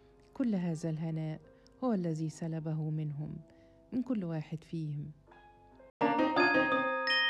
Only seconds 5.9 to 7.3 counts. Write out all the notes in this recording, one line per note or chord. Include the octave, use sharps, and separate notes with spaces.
A#3 D4 A#5
C4 D#4
D4 F4 D#6 G#6 D#7
C4 D#4
C4 D#6
A#6 D#7 G7